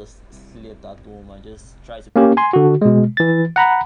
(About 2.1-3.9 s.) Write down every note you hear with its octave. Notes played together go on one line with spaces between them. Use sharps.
A#3 C#4 G4
G#5 C6
D3 F#4
B2 G#3
E3 A6
F#5 A#5 B5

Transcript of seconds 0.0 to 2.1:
just slept at home and just tried to